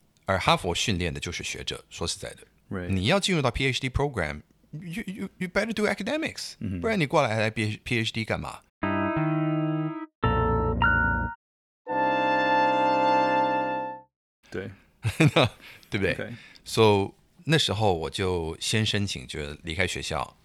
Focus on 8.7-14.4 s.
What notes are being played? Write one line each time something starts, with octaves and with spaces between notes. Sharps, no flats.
G2 D#4 E4
D#3
B1 F2 A#2 A4 A#5
A#5 F6 F#6
C2 D4 D#4 C5 F5 A5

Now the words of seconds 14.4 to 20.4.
对，对不对？Okay. 那时候我就先申请，就离开学校。